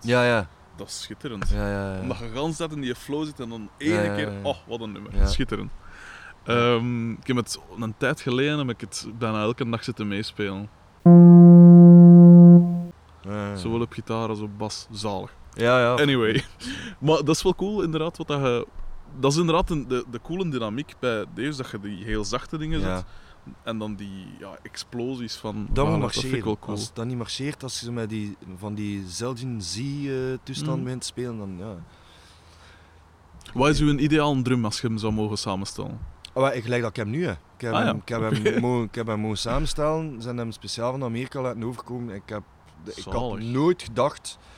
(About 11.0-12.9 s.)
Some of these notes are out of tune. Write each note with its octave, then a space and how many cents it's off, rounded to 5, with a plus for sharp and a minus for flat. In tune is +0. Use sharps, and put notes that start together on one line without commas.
F3 -15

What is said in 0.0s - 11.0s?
Ja, ja. Dat is schitterend. ja, ja, ja. Omdat je gans dat in die flow zit en dan ene Ja, ja, keer, ja. oh, wat een nummer. Ja. Schitterend. Ehm, ik heb het een tijd geleden heb ik het bijna elke dag zitten meespelen.